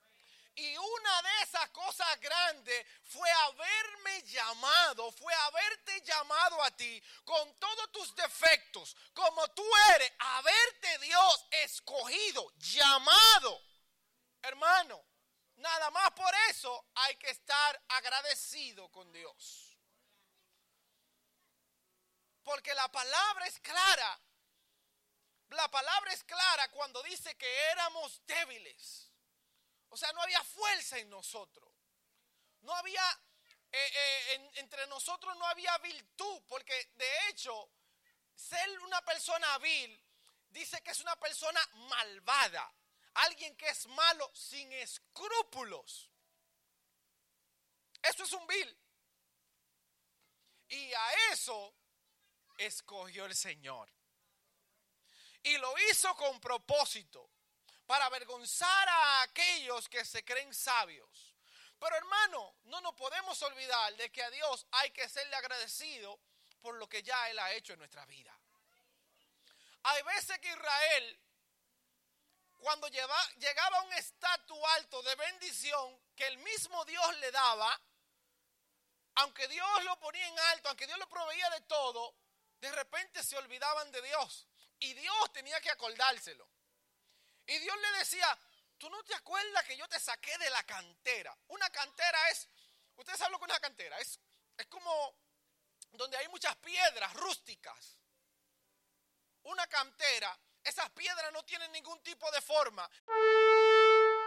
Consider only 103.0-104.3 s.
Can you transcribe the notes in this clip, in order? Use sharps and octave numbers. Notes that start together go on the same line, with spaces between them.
A4